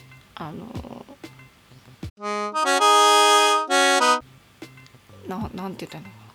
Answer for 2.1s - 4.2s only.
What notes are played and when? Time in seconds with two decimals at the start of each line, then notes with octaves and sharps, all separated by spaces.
2.20 G#3
2.55 D#4
2.65 C#4 F#4
2.80 D#4 G#4
3.70 C#4 F#4
4.00 B3 D#4